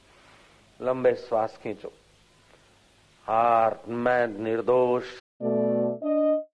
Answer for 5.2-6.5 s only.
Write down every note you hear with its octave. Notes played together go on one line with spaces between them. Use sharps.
B2 A3 D5
D4 D#5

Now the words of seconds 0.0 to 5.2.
लंबे श्वास खींचो। और मैं निर्दोष